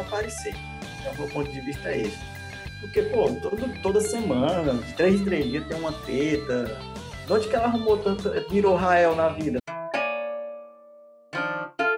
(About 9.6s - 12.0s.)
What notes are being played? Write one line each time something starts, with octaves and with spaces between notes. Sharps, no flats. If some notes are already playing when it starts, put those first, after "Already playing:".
E3
A#3 C#5 D5 G#5
D#3 F3 D4
F4 A4 F5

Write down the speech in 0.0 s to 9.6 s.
aparecer. Então, meu ponto de vista é esse. Porque, pô, todo, toda semana, de três em três dias tem uma treta. De onde que ela arrumou tanto. Virou Rael na vida